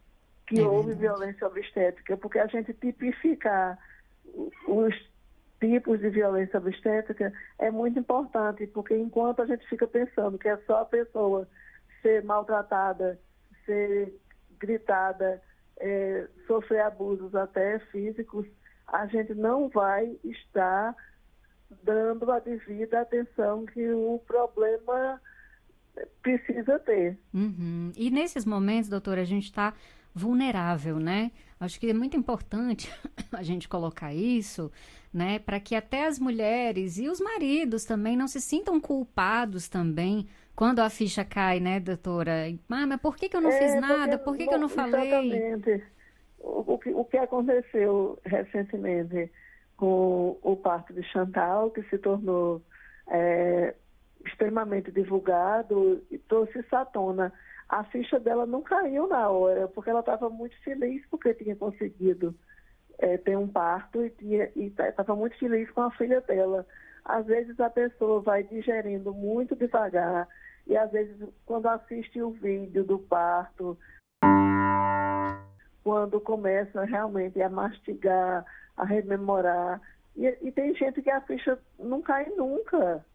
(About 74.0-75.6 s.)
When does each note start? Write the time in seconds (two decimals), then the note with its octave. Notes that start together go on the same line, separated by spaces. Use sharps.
74.23 G2